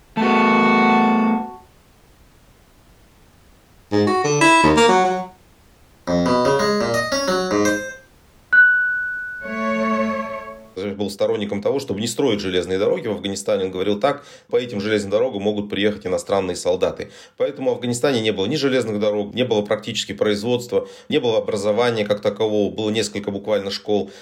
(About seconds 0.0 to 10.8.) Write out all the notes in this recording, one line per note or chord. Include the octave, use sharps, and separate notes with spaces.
A3 B3 F#4 A5
G#2
F#4
D3
E4
D#2
A#3
F#3
F#3
F2
B2
C#3
G#3
A#2
D#5
C#4
F#3
G#2
C5
F#6
A3 C#5